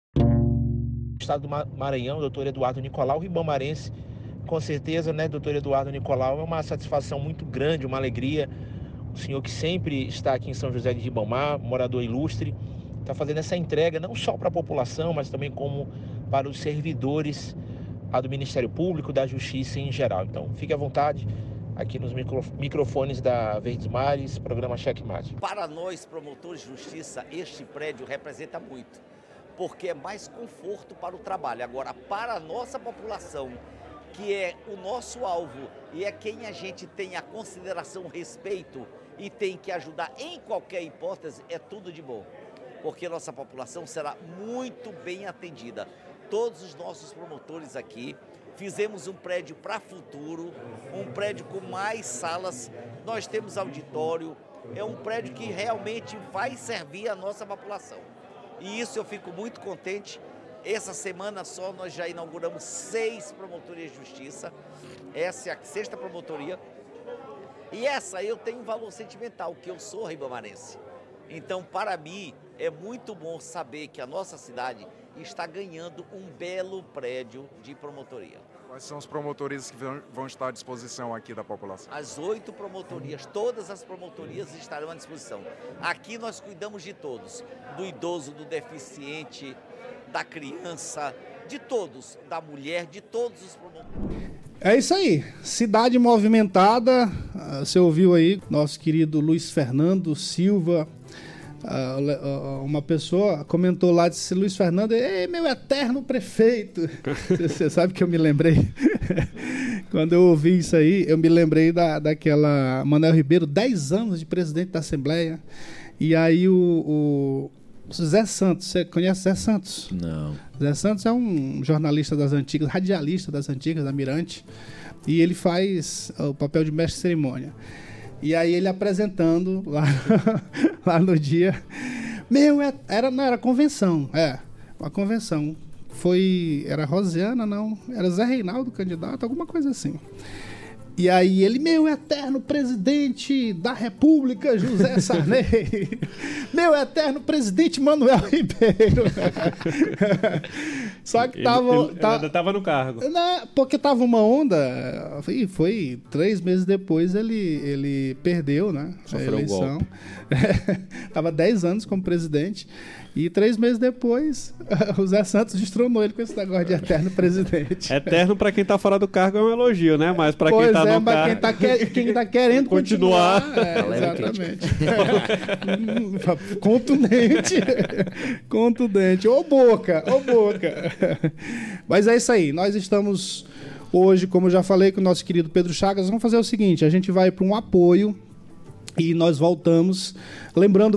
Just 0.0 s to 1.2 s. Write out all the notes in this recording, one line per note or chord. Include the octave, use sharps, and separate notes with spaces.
C#2 A#2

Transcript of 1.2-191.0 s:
Estado do Ma- Maranhão, doutor Eduardo Nicolau, ribamarense. Com certeza, né, doutor Eduardo Nicolau, é uma satisfação muito grande, uma alegria. O senhor que sempre está aqui em São José de Ribamar, morador ilustre, está fazendo essa entrega não só para a população, mas também como para os servidores do Ministério Público, da Justiça em geral. Então, fique à vontade aqui nos micro- microfones da Verdes Mares, programa Checkmate. Para nós, promotores de justiça, este prédio representa muito, porque é mais conforto para o trabalho. Agora, para a nossa população, que é o nosso alvo e é quem a gente tem a consideração, respeito e tem que ajudar em qualquer hipótese, é tudo de bom. Porque nossa população será muito bem atendida. Todos os nossos promotores aqui fizemos um prédio para futuro, um prédio com mais salas, nós temos auditório, é um prédio que realmente vai servir a nossa população. E isso eu fico muito contente. Essa semana só nós já inauguramos seis promotorias de justiça. Essa é a sexta promotoria. E essa eu tenho um valor sentimental, que eu sou ribamarense. Então, para mim, é muito bom saber que a nossa cidade está ganhando um belo prédio de promotoria. Quais são os promotores que vão, estar à disposição aqui da população? As oito promotorias, todas as promotorias estarão à disposição. Aqui nós cuidamos de todos: do idoso, do deficiente, da criança, de todos, da mulher, de todos os promotores. É isso aí. Cidade movimentada. Ah, Você ouviu aí nosso querido Luiz Fernando Silva. Ah, ah, uma pessoa comentou lá, disse Luiz Fernando, ei, meu eterno prefeito. Você sabe que eu me lembrei. Quando eu ouvi isso aí, eu me lembrei da, daquela Manuel Ribeiro, 10 anos de presidente da Assembleia. E aí o, o Zé Santos, você conhece Zé Santos? Não. Zé Santos é um jornalista das antigas, radialista das antigas, da Mirante, e ele faz o papel de mestre de cerimônia. E aí ele apresentando lá, lá no dia. Meu, é- era, não, era convenção, é, uma convenção. Foi, era Rosiana, não, era Zé Reinaldo candidato, alguma coisa assim. E aí ele, meu eterno presidente da República, José Sarney. meu eterno presidente Manuel Ribeiro. Só que tava. ele- ele tá- ainda tava no cargo. Porque tava uma onda. E foi três meses depois ele, ele perdeu, né? Sofreu a um eleição. tava dez anos como presidente. E três meses depois, o Zé Santos destronou ele com esse negócio de eterno presidente. Eterno pra quem tá fora do cargo é um elogio, né? Mas pra pois quem tá é, no mas cargo. quem tá, que- quem tá querendo Continuar. continuar. é, exatamente. Hum, Contundente. Contundente. Ô boca, ô boca. Mas é isso aí. Nós estamos hoje, como eu já falei com o nosso querido Pedro Chagas, vamos fazer o seguinte: a gente vai para um apoio. E nós voltamos. Lembrando